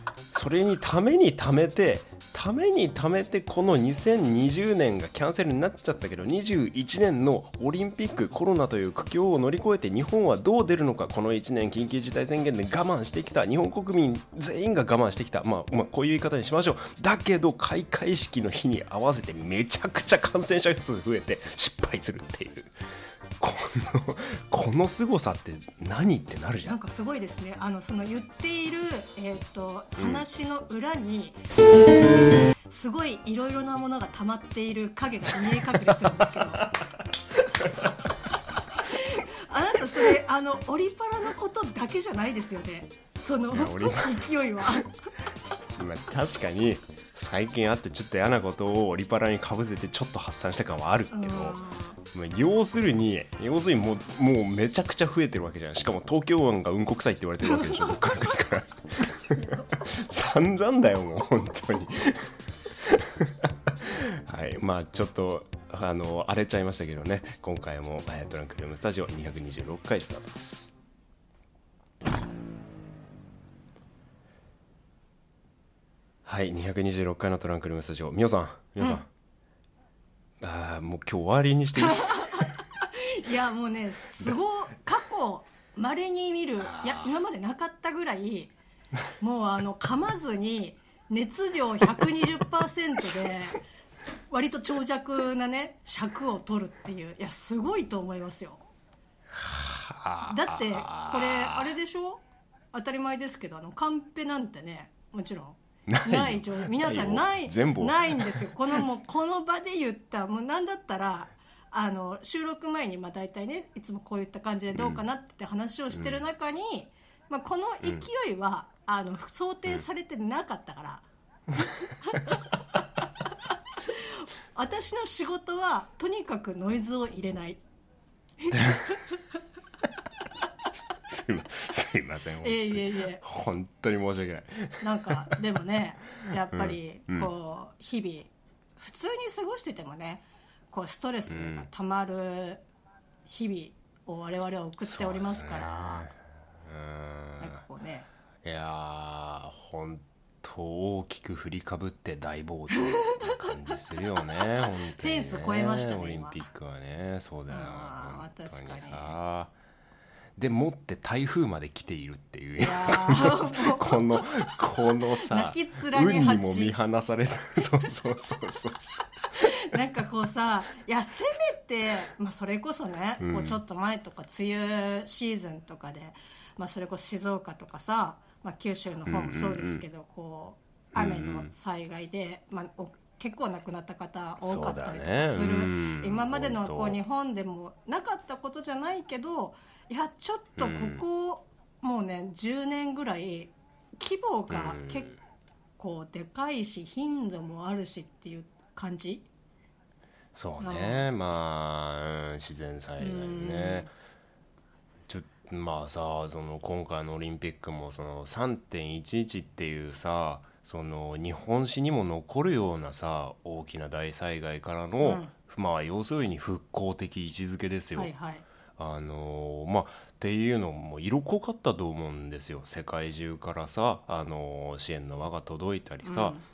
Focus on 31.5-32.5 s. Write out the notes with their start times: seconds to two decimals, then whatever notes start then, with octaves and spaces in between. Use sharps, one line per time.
31.58 A4
31.73 A3
31.87 D#4
32.02 D3
32.16 A4
32.31 C3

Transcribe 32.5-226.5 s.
すごいいろいろなものが溜まっている影が見え隠れするんですけど。あなたそれあのオリパラのことだけじゃないですよね。その勢いはまあ、確かに最近あってちょっと嫌なことをオリパラにかぶせてちょっと発散した感はあるけど、うん。まあ、要するに要するにもうもうめちゃくちゃ増えてるわけじゃん。しかも東京湾がうんこ臭いって言われてるわけでしょどっからから散々だよもう本当に。はい。まあちょっとあの荒れちゃいましたけどね。今回も、えートランクルームスタジオ226回スタートです はい226回のトランクルームスタジオ。みおさんみおさん、ああもう今日終わりにしていいいやもうねすごい過去まれに見るいや今までなかったぐらいもうあの噛まずに 熱量120%で 割と長尺なね尺を取るっていう。いやすごいと思いますよ。だってこれあれでしょ？当たり前ですけどあのカンペなんてねもちろんない状皆さんなないい全部。ないんですよ。このもう この場で言ったもうなんだったらあの収録前にまあ大体ねいつもこういった感じでどうかなって話をしてる中に、まあ、この勢いは、あの想定されてなかったから、私の仕事はとにかくノイズを入れないすいますいませんええいえいえ。本当に申し訳ない。なんかでもねやっぱりうんこう日々普通に過ごしててもねこうストレスがたまる日々を我々は送っておりますから。うんなんかこうね。いやー本当大きく振りかぶって大暴動な感じするよね ね。フェンス越えましたねオリンピックはね。そうだよ。あー本当に。確かにさでもって台風まで来ているっていう。このこのさ運に蜂も見放された。そうそうそうそう。なんかこうさいやせめて、まあ、それこそね、こうちょっと前とか梅雨シーズンとかで、まあ、それこそ静岡とかさ、まあ、九州の方もそうですけど、こう雨の災害で、まあ、お結構亡くなった方多かったりとかする、うん。今までのこう日本でもなかったことじゃないけどいやちょっとここ、もうね10年ぐらい 規模が結構でかいし頻度もあるしっていう感じ？そうね。まあ、うん自然災害ね。ちょまあさその今回のオリンピックもその3.11っていうさその日本史にも残るようなさ大きな大災害からの、まあ要するに復興的位置づけですよ。はいはい。あのーまあっていうのも色濃かったと思うんですよ。世界中からさ、あのー支援の輪が届いたりさ、